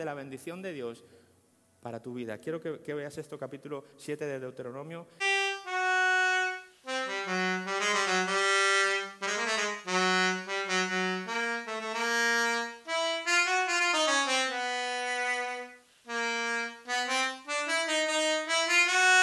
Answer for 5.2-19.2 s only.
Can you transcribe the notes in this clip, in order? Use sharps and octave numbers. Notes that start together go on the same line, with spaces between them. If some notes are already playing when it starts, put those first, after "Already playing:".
Already playing: G4
F#4
C4
G3
F#3
G3
G#3
G3
F#3
G3
G3
G#3
A#3
A3
G#3
F#3
G3
F#3
F#3
A#3
A3
A3
A#3
E4
F4
F#4
F4
F4
D#4
C#4
C4
B3
A#3
B3
C4
D4
E4
D#4
D#4
E4
F4
F#4